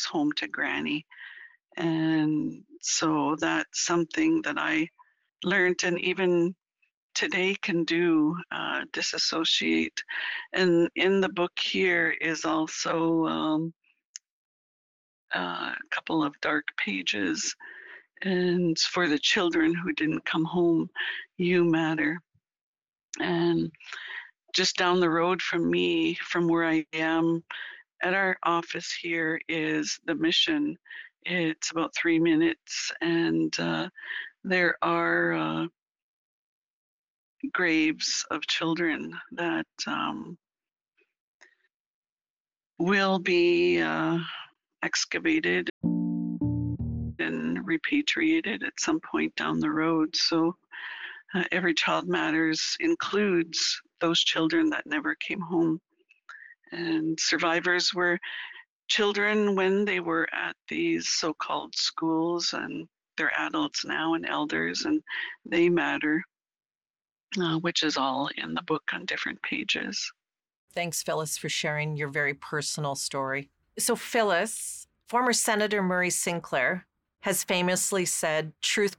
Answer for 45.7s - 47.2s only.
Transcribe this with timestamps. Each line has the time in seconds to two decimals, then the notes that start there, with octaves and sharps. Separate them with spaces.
45.83 F3 A#3 D4
46.41 E2 A#2 F3 D4
46.79 F#1 D#2 A#2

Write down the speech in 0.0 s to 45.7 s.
home to Granny. And so that's something that I learned, and even today can do uh, disassociate. And in the book here is also um, a couple of dark pages. And for the children who didn't come home, you matter. And just down the road from me, from where I am, at our office here is the mission. It's about three minutes, and uh, there are uh, graves of children that um, will be uh, excavated